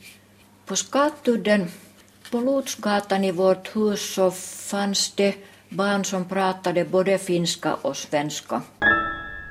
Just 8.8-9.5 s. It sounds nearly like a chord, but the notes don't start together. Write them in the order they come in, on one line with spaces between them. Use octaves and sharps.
G#6 A6 E6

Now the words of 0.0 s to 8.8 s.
Mm. På Skatudden, på Lotsgatan i vårt hus så fanns det barn som pratade både finska och svenska.